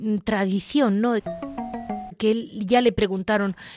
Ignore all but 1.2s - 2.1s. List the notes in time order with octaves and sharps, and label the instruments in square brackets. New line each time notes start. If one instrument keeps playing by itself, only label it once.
[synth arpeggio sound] F3 [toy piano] E5
[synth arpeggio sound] C#4
[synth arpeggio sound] A#3 [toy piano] F#5
[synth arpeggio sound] A#3 [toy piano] F5
[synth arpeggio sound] G#3 [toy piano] F#5